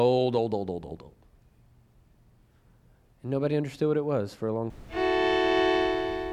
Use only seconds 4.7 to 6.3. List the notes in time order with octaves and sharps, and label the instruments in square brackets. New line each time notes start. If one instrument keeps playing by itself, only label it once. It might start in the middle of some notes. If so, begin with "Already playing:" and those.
[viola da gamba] E4 F#4 A4